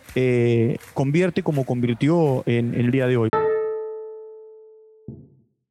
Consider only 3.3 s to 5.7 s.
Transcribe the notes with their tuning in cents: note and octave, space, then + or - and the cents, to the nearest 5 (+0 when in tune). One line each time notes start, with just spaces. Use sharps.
A4 -10 D#5 +0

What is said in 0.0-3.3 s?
eh, convierte como convirtió en, el día de hoy.